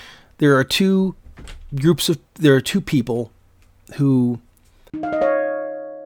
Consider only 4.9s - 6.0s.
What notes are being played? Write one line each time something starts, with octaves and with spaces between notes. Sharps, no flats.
D#4
F5
D#5
C#5 F5